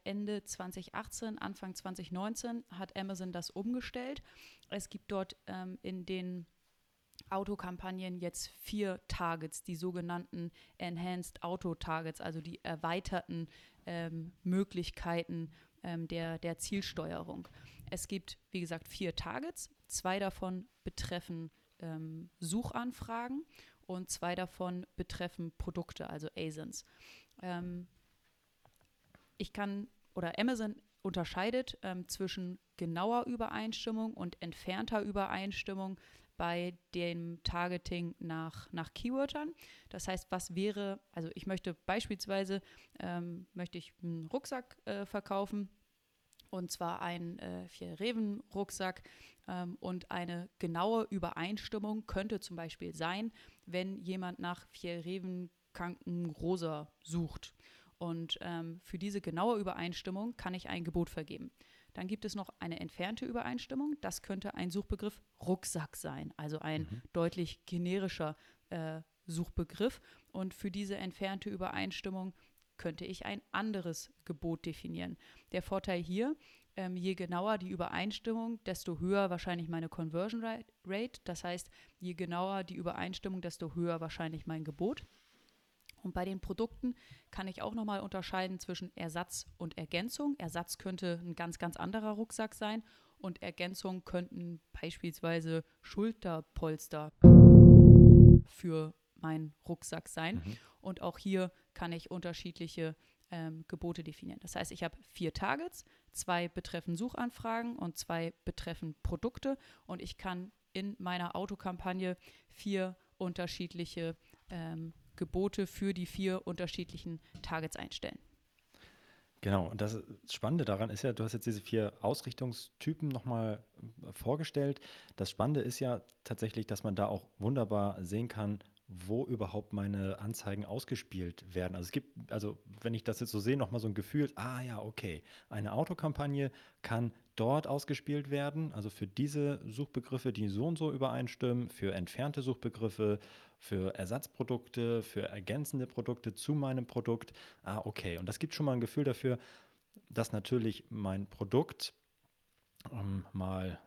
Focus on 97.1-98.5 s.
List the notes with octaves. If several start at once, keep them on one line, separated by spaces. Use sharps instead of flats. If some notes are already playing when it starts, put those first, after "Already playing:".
D1 C2 A#2 F3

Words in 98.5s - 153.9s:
für meinen Rucksack sein. Mhm. Und auch hier kann ich unterschiedliche ähm, Gebote definieren. Das heißt, ich habe vier Targets, zwei betreffen Suchanfragen und zwei betreffen Produkte und ich kann in meiner Autokampagne vier unterschiedliche ähm, Gebote für die vier unterschiedlichen Targets einstellen. Genau, und das Spannende daran ist ja, du hast jetzt diese vier Ausrichtungstypen nochmal vorgestellt. Das Spannende ist ja tatsächlich, dass man da auch wunderbar sehen kann, wo überhaupt meine Anzeigen ausgespielt werden. Also es gibt, also wenn ich das jetzt so sehe, nochmal so ein Gefühl, ah ja, okay, eine Autokampagne kann dort ausgespielt werden, also für diese Suchbegriffe, die so und so übereinstimmen, für entfernte Suchbegriffe, für Ersatzprodukte, für ergänzende Produkte zu meinem Produkt. Ah, okay. Und das gibt schon mal ein Gefühl dafür, dass natürlich mein Produkt ähm, mal